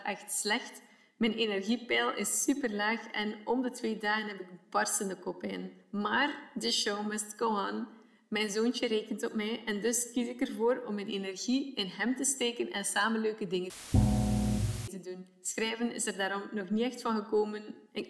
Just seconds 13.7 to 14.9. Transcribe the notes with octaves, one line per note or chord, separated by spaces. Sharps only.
A#1 G#2 B2